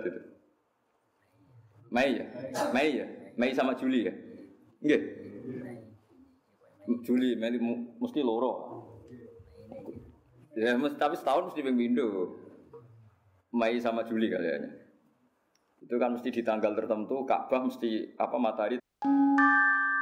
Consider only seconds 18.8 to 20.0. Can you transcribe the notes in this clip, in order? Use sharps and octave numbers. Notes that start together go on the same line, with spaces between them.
C#4 G#5
D6 G6 A6